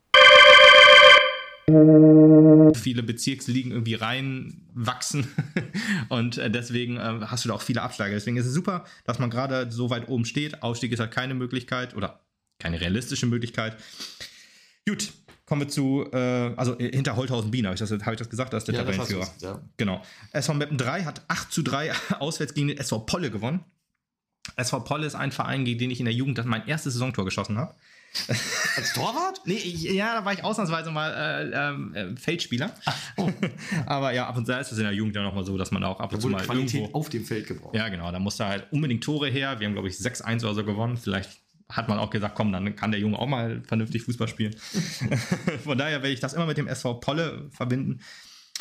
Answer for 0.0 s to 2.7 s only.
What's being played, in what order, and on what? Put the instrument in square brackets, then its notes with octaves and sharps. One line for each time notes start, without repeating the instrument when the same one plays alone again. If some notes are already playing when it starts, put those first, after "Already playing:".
[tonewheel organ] C5 D5 G6
D#3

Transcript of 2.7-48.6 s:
viele Bezirksligen irgendwie reinwachsen. Und äh, deswegen äh, hast du da auch viele Absteiger. Deswegen ist es super, dass man gerade so weit oben steht. Ausstieg ist halt keine Möglichkeit oder keine realistische Möglichkeit. Gut, kommen wir zu, äh, also äh, hinter Holthausen Bienen, habe ich, das- hab ich das gesagt, das ist der Ja, das hast du Tabellenführer. ja. Genau. SV Meppen 3 hat 8 zu 3 auswärts gegen den SV Polle gewonnen. SV Polle ist ein Verein, gegen den ich in der Jugend mein erstes Saisontor geschossen habe. Als Torwart? Nee, ich, ja, da war ich ausnahmsweise mal äh, ähm, äh, Feldspieler. Aber ja, ab und zu ist es in der Jugend dann nochmal so, dass man auch ab und Da zu mal Qualität irgendwo. auf dem Feld gebraucht. Ja, genau, da musste halt unbedingt Tore her. Wir haben, glaube ich, 6-1 oder so gewonnen. Vielleicht hat man auch gesagt, komm, dann kann der Junge auch mal vernünftig Fußball spielen. Von daher werde ich das immer mit dem SV Polle verbinden.